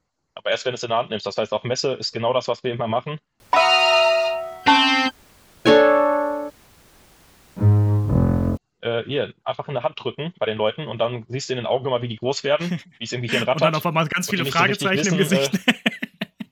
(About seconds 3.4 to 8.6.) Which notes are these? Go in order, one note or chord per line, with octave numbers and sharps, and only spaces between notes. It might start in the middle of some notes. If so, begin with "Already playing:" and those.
F#4 E5 A#5 B5 D#6 F6
C4 C#4 A5 C#6 G6
D4 A4 C#5 G#5
G#2
F1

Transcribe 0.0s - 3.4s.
Aber erst wenn du es in der Hand nimmst. Das heißt, auf Messe ist genau das, was wir immer machen.